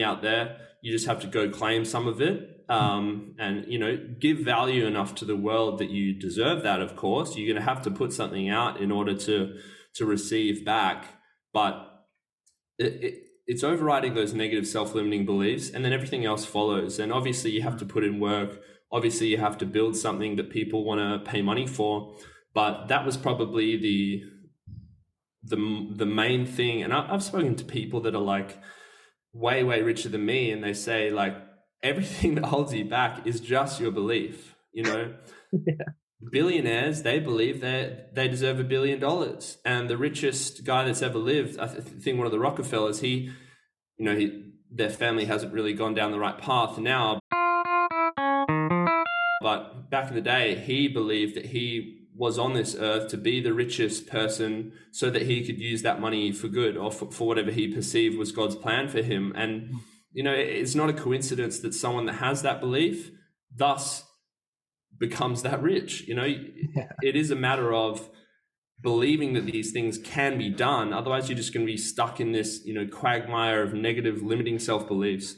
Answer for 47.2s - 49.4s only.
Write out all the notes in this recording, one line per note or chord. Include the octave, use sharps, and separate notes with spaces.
F4
F4
E4
C#4
D#3
F3
E4
F5